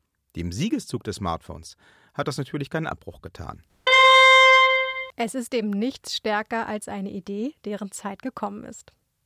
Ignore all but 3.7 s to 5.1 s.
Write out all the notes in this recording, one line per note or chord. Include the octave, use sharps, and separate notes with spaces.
C5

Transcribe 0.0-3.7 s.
Dem Siegeszug des Smartphones hat das natürlich keinen Abbruch getan.